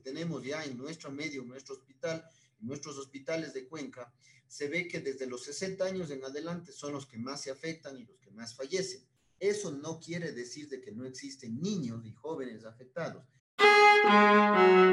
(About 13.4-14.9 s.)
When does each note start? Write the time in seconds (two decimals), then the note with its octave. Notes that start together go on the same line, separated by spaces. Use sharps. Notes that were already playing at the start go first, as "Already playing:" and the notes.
13.59 G#4
14.07 G#3
14.54 F#3